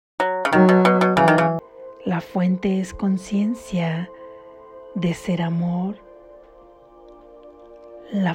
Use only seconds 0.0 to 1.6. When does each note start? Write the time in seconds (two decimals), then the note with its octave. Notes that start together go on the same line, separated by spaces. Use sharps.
0.20 F#3
0.45 C#3
0.52 D#3 F#3
0.69 B2
0.85 B2
1.01 B2
1.17 C#3 E3
1.28 D#3
1.38 C#3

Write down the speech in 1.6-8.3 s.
La fuente es conciencia de ser amor. La